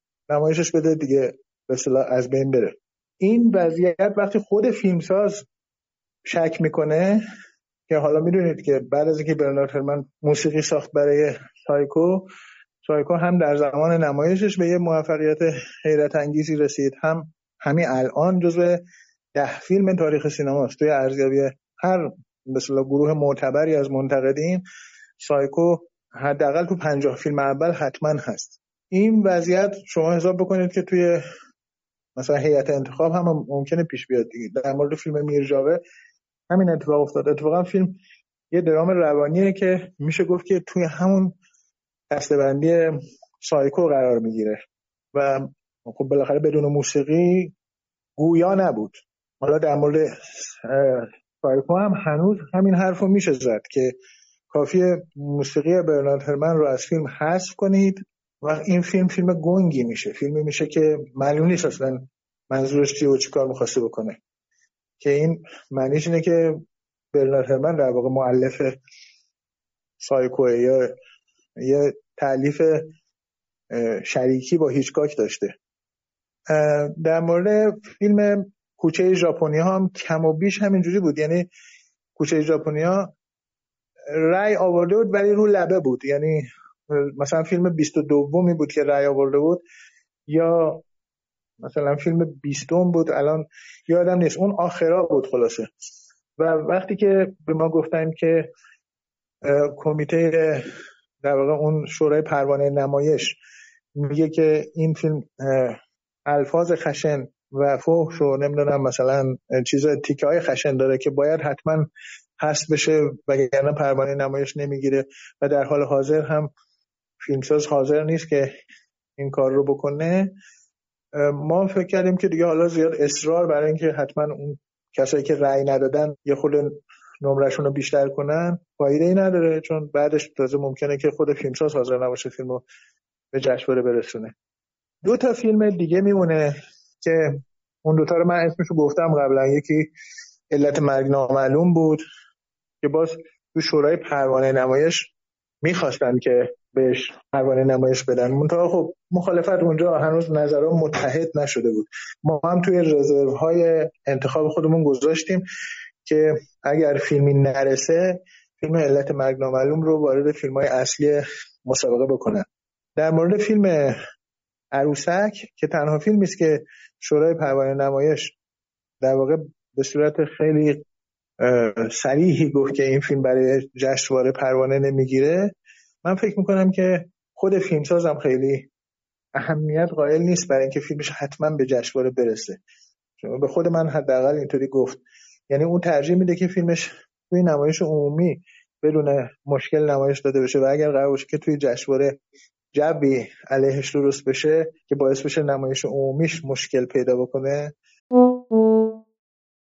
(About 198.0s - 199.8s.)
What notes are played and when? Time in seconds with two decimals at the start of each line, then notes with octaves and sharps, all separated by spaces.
198.12 B3
198.52 A3